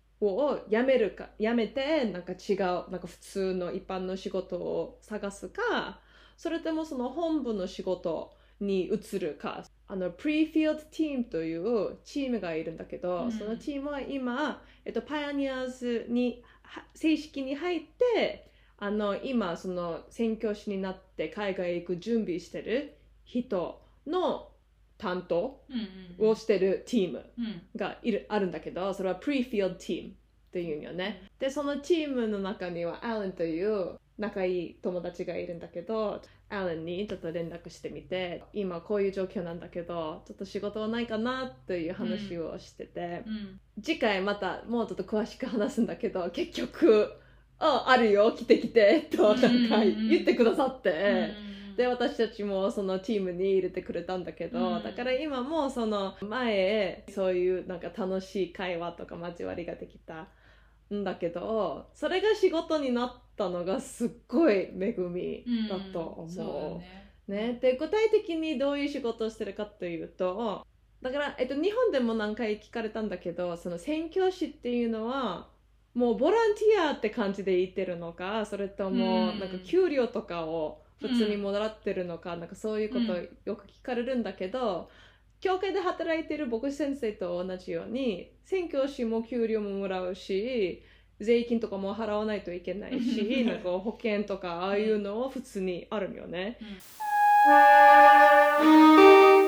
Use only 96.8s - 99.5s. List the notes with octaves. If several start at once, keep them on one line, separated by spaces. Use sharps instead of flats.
G#5
D4 D5
D#4
G4 A4